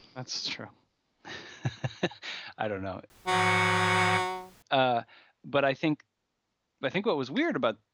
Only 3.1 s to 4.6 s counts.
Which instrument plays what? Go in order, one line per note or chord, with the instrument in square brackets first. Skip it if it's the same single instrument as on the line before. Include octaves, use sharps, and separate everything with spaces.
[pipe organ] G#2 F3 F#5 [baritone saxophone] F#3